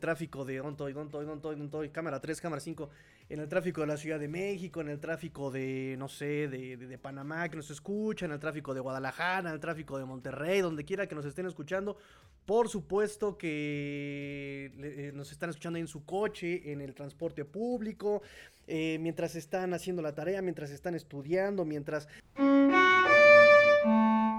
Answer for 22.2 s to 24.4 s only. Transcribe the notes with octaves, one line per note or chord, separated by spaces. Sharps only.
C#4
F#4
D5
A3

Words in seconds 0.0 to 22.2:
tráfico de, ¿dónde estoy, dónde estoy, Cámara 3, cámara 5, en el tráfico de la Ciudad de México, en el tráfico de, no sé, de, de, Panamá que nos escucha, en el tráfico de Guadalajara, en el tráfico de Monterrey, donde quiera que nos estén escuchando. Por supuesto que eh, nos están escuchando en su coche, en el transporte público, eh, mientras están haciendo la tarea, mientras están estudiando, mientras...